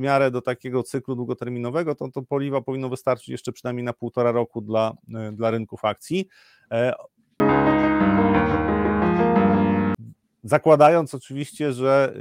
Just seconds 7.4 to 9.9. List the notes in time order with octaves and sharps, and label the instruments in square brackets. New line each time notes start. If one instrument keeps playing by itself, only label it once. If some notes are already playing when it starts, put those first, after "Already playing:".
Already playing: [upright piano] C#3 G#3 D#4
C#2
D#4
D#4
G2
A#3
D#2
D#2
G#3
G#3
F3
A#3
G2
A#3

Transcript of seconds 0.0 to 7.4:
w miarę do takiego cyklu długoterminowego, to to poliwa powinno wystarczyć jeszcze przynajmniej na półtora roku dla, e, dla rynków akcji, e,